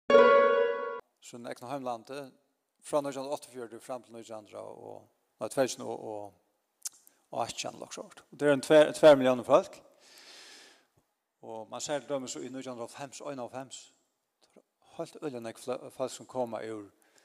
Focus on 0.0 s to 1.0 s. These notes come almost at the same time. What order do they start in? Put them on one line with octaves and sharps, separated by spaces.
C#5 A#4 B4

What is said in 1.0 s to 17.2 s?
sin egna hemlandet fra 1948 fram til 1900 og 2000 og och 18 lagsort. Det er en 2 millioner folk. Og man ser dømme så i 1950, 1951, helt øyne folk som kommer ur